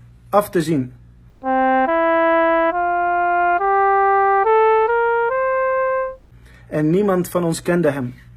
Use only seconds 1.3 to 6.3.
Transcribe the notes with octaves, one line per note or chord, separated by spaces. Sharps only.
C4
E4
F4
G4
A4
A#4
C5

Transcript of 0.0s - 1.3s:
af te zien.